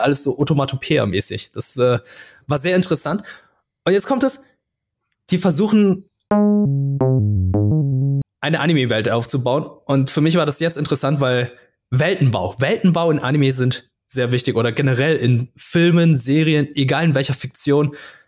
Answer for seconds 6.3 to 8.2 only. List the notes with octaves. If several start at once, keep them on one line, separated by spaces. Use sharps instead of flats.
G#3
C#3
C3
G#2
F#2
G#2
D#3
C#3
C3
C#3